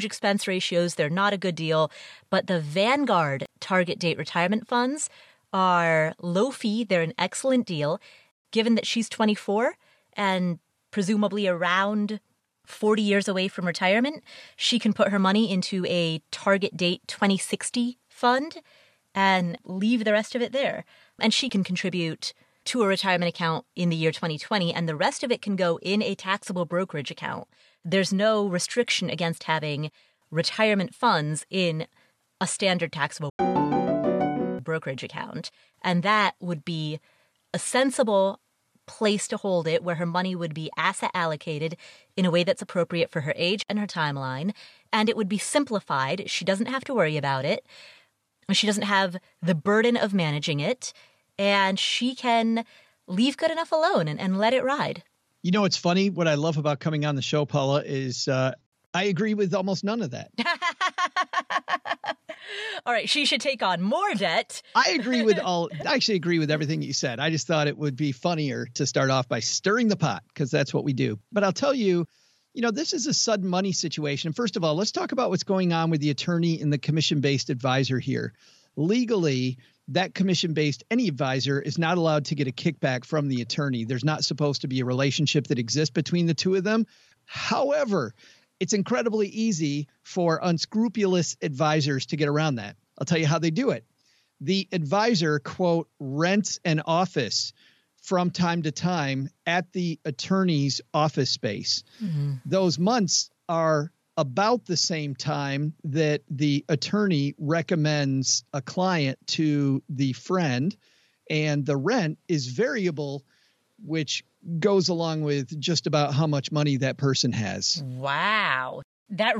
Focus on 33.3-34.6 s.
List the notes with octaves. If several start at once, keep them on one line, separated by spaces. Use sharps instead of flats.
F#3 B3 G5
D3 A5
F#3 B3 G5
D3 E5
F#3 B3 D5
D3 F#5
F#3 B3